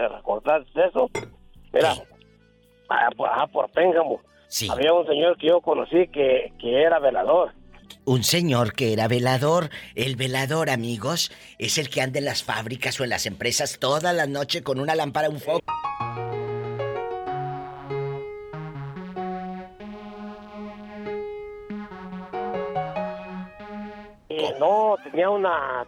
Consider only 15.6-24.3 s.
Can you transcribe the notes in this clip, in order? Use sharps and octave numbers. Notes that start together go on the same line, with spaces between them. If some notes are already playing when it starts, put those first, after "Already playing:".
A#5 D#6
G#5 C#6
A#2 G#5 C#6
F#4 A#4
G#4
G#4
G#4
G#4 C#5
F#4 A#4
F#4
C#3 F#4
G#4
D#3
C#3
F#3
F#3 F#4
G#3
G#4
G#3
F#3
F#3
G#3 F#4 A#4
F#3 G#4 C#5
D#3 C#5 F#5
F#3 D#5 G#5
G#3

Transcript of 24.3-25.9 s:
Eh, no, tenía una...